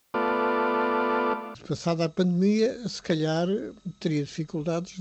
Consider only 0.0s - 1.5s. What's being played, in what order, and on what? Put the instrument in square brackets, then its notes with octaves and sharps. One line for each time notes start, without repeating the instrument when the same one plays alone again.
[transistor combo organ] A3 B3 F4 D5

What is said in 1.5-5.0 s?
de passada a pandemia, se calhar teria dificuldades